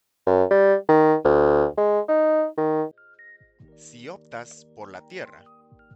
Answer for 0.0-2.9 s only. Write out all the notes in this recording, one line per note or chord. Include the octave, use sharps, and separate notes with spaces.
F#2
G3
D#3
D2
G#3
D#4
D#3